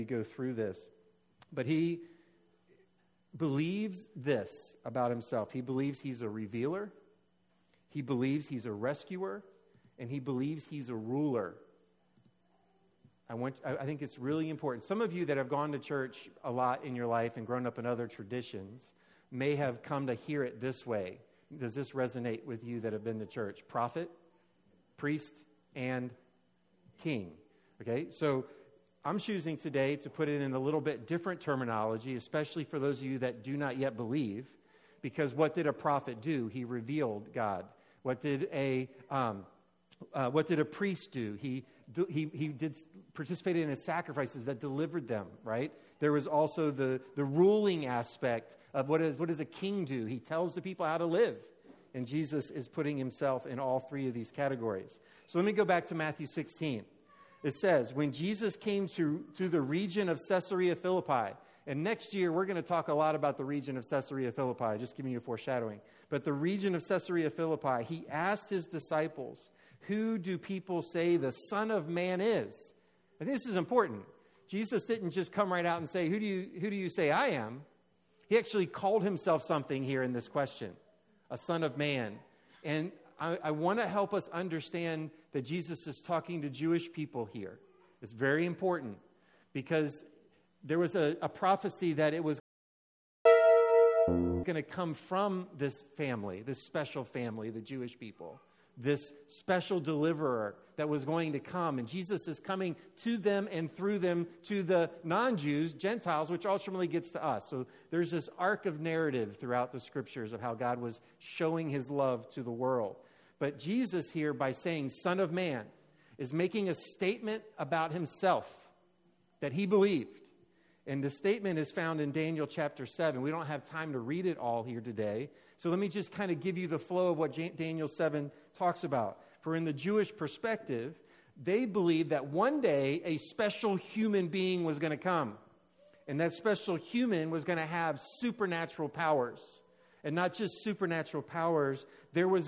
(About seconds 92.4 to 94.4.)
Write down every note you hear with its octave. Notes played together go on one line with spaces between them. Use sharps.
A#4 E5
F2